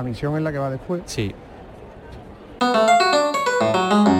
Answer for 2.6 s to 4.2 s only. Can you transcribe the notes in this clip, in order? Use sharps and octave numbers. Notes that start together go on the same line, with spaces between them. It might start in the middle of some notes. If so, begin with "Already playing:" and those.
B3
A3
F5
F#4
D4
C#5
B4
A2
F#3
G#3
F#2